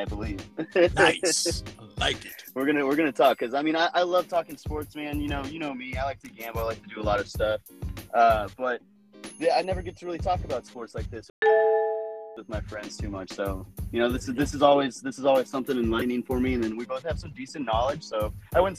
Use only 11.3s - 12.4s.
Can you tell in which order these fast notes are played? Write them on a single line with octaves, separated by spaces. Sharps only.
A4 G#5 E5